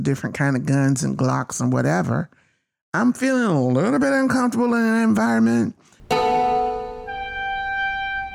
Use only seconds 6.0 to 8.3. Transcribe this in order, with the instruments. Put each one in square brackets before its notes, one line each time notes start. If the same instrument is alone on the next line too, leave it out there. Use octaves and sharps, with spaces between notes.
[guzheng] B3 A4
[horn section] G5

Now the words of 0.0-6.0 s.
different kind of guns and Glocks and whatever. I'm feeling a little bit uncomfortable in an environment.